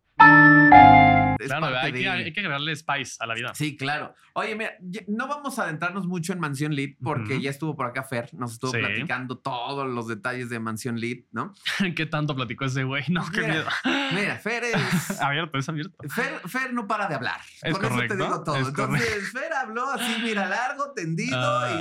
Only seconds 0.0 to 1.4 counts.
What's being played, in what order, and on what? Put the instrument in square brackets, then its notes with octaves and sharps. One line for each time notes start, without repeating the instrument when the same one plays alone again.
[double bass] D#3 D4 [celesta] A5 A#5 E6 [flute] A6
[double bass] G#1 C4 [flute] F5 [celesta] F#5 [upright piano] G#5